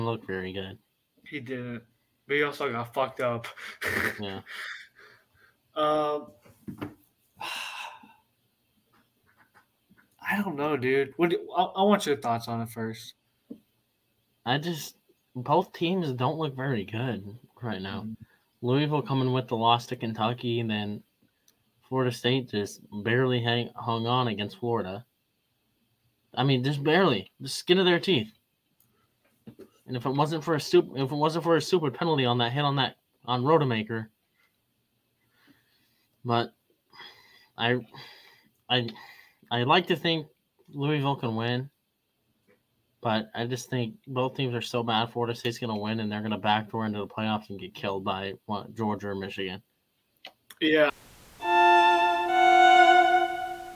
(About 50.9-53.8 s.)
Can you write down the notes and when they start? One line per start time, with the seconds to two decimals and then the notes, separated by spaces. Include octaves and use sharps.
51.44 F4 A5
52.29 F4 F#5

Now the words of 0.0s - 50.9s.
look very good. he didn't, but he also got fucked up. Yeah, Um, I don't know, dude. What? Do, I, I want your thoughts on it first. I just both teams don't look very good right now. Mm-hmm. Louisville coming with the loss to Kentucky, and then Florida State just barely hang, hung on against Florida. I mean, just barely, the skin of their teeth. And if it wasn't for a stupid, if it wasn't for a stupid penalty on that hit on that on Rodemaker, but I, I, I like to think Louisville can win, but I just think both teams are so bad. Florida State's going to win, and they're going to backdoor into the playoffs and get killed by Georgia or Michigan. Yeah,